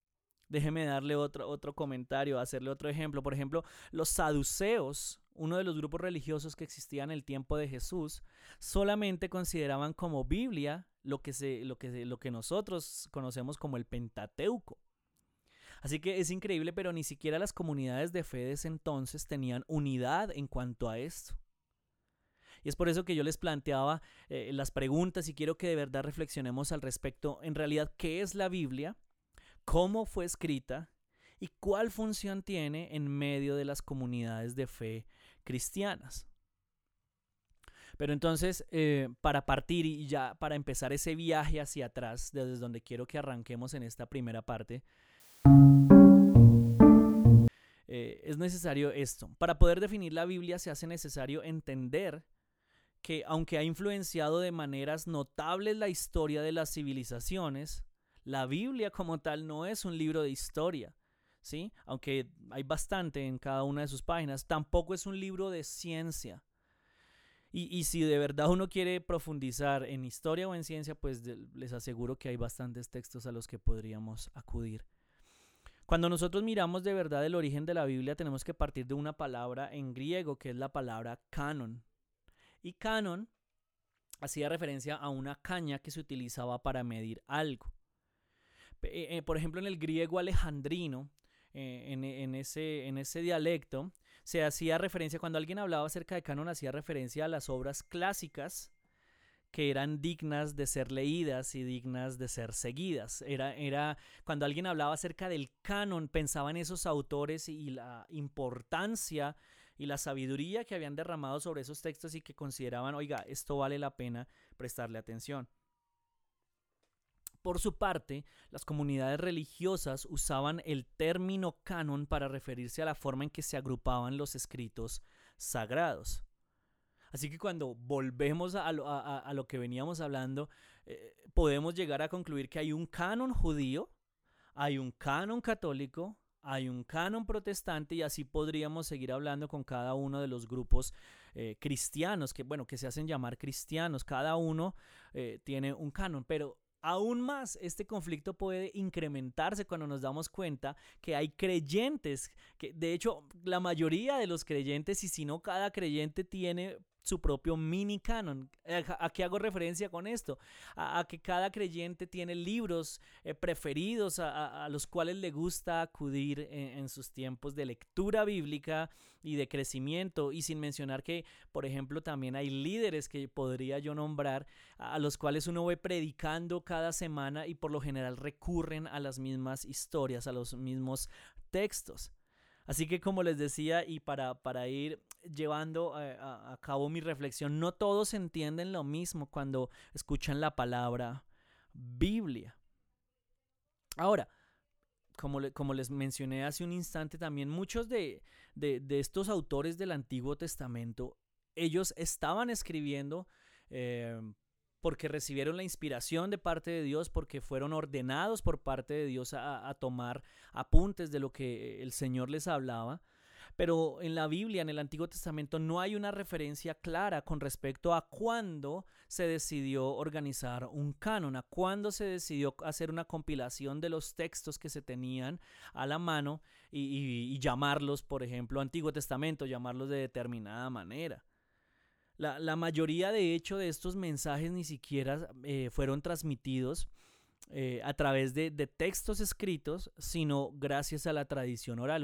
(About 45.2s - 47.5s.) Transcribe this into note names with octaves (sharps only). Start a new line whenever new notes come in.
C#3
G3 C#4
A#2
A3 D4
A#2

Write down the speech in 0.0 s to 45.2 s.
Déjeme darle otro, otro comentario, hacerle otro ejemplo. Por ejemplo, los saduceos, uno de los grupos religiosos que existían en el tiempo de Jesús, solamente consideraban como Biblia lo que, se, lo que, lo que nosotros conocemos como el Pentateuco. Así que es increíble, pero ni siquiera las comunidades de fe de ese entonces tenían unidad en cuanto a esto. Y es por eso que yo les planteaba eh, las preguntas y quiero que de verdad reflexionemos al respecto. En realidad, ¿qué es la Biblia? ¿Cómo fue escrita? ¿Y cuál función tiene en medio de las comunidades de fe cristianas? Pero entonces, eh, para partir y ya para empezar ese viaje hacia atrás, desde donde quiero que arranquemos en esta primera parte,